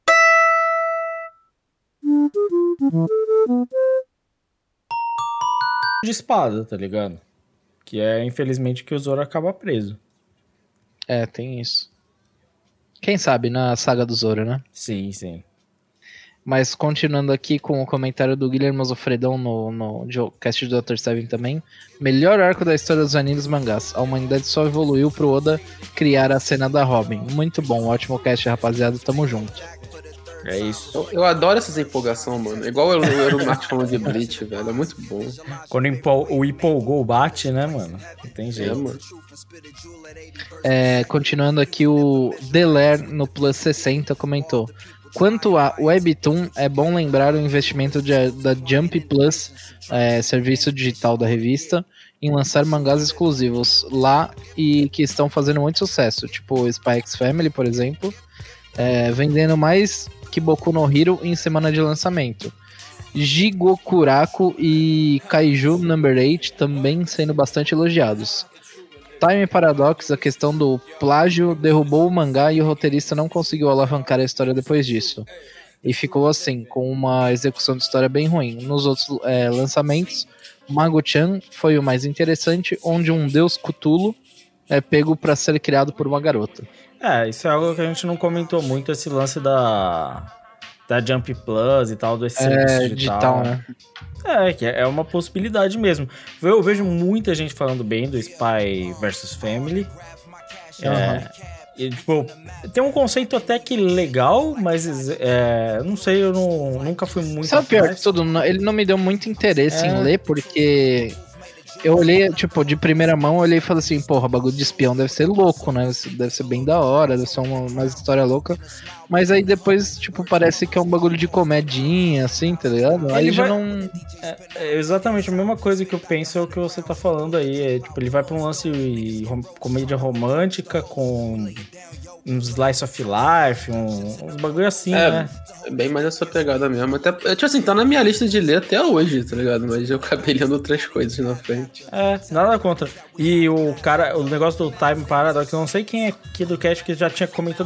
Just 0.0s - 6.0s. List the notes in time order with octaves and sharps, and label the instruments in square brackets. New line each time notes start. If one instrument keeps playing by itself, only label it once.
[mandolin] E5
[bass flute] D4
G#4
F4
C#4
E3
A4
A4
B3
C5
[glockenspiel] A#5
D6
B5
F#6
G6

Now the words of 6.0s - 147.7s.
de espada, tá ligado? Que é, infelizmente, que o Zoro acaba preso. É, tem isso. Quem sabe na saga do Zoro, né? Sim, sim. Mas continuando aqui com o comentário do Guilherme Zofredão no, no cast do Dr. Seven também. Melhor arco da história dos animes mangás. A humanidade só evoluiu pro Oda criar a cena da Robin. Muito bom, ótimo cast, rapaziada. Tamo junto. É isso. Eu, eu adoro essas empolgação, mano. Igual eu, eu era o Marcos falando de Bleach, velho. É muito bom. Quando empol- o empolgou bate, né, mano? Não tem É, jeito. mano. É, continuando aqui, o Deler no Plus 60 comentou. Quanto a Webtoon, é bom lembrar o investimento de- da Jump Plus, é, serviço digital da revista, em lançar mangás exclusivos lá e que estão fazendo muito sucesso, tipo Spy X Family, por exemplo, é, vendendo mais que Boku no Hero em semana de lançamento. Jigokuraku e Kaiju Number 8 também sendo bastante elogiados. Time Paradox, a questão do plágio derrubou o mangá e o roteirista não conseguiu alavancar a história depois disso. E ficou assim, com uma execução de história bem ruim. Nos outros é, lançamentos, Mago-chan foi o mais interessante, onde um deus Cthulhu é pego para ser criado por uma garota. É, isso é algo que a gente não comentou muito, esse lance da. Da Jump Plus e tal, do serviço É, digital. digital, né? É, que é uma possibilidade mesmo. Eu vejo muita gente falando bem do Spy vs Family. É, e, tipo, tem um conceito até que legal, mas é, não sei, eu não, nunca fui muito Sabe pior de tudo? Não- Ele não me deu muito interesse É. em ler, porque eu olhei, tipo, de primeira mão, eu olhei e falei assim, porra, bagulho de espião deve ser louco, né? Deve ser bem da hora, deve ser uma, uma história louca. Mas aí depois, tipo, parece que é um bagulho de comedinha, assim, tá ligado? Aí Ele já vai- não. É exatamente a mesma coisa que eu penso é o que você tá falando aí. É, tipo, ele vai pra um lance rom- comédia romântica com um slice of life, um, uns bagulho assim, É, né? é bem mais essa pegada mesmo. Até, é, tipo assim, tá na minha lista de ler até hoje, tá ligado? Mas eu acabei lendo outras coisas na frente. É, nada contra. E o cara, o negócio do Time Paradox, eu não sei quem é aqui do cast que já tinha comentado